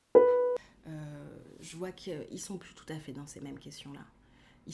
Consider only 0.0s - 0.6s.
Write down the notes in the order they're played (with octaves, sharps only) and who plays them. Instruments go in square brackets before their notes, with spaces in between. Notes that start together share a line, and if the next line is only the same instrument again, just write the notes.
[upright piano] B4